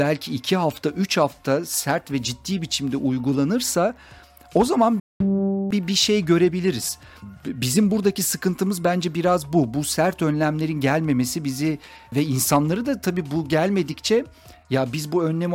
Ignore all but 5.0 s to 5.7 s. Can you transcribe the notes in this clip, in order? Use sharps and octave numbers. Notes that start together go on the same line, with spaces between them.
G3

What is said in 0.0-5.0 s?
belki iki hafta, üç hafta sert ve ciddi biçimde uygulanırsa o zaman